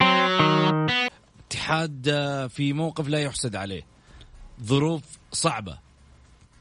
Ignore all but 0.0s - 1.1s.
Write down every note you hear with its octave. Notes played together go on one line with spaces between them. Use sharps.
F#3 C4
D#3
B3